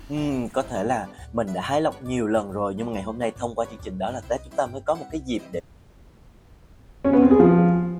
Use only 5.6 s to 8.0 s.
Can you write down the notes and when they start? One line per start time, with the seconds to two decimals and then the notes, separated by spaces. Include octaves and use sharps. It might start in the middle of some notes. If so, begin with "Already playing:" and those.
7.05 C#4
7.13 B3
7.22 C4
7.31 G#4
7.40 F3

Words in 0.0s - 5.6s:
Ừ, có thể là mình đã hái lộc nhiều lần rồi, nhưng mà ngày hôm nay thông qua chương trình đó là Tết chúng ta mới có một cái dịp để